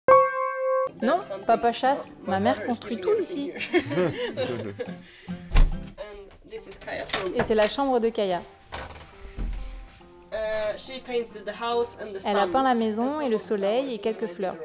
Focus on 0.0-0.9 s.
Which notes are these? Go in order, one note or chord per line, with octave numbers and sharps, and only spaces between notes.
C5 C#6